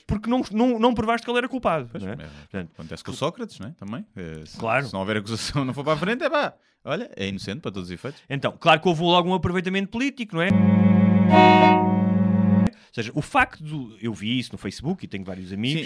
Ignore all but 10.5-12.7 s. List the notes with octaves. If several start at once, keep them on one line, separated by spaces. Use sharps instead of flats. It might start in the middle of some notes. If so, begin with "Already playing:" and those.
Already playing: G#2 F#3
D#4 F#4
G#2 F#3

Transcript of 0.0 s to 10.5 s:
porque não, não, não provaste que ele era culpado. não é? É, Portanto, Acontece com o Sócrates, não é? Também. É, se, Claro. Se não houver acusação, não for para a frente, é pá. Olha, é inocente para todos os efeitos. Então, claro que houve logo um aproveitamento político, não é?